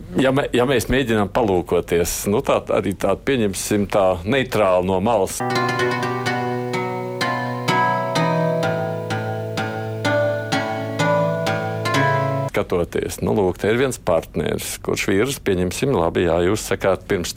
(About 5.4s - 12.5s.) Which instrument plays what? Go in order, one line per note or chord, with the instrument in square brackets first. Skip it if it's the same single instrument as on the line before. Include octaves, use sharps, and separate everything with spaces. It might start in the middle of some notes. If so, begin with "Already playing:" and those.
Already playing: [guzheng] B2 G4
F#4
F4
F4
B2 F#4
F#4
G4
B2 F#4
F#3
B2 F4
F#3 E4
E3 D#4
A2
A2
A2
A2 D4
A2 C#4
E3 D4
A2
F4
C#3 E4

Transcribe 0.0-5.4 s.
ja, mē, ja mēs mēģinām palūkoties, nu, tā arī tādu pieņemsim tā neitrāli no malas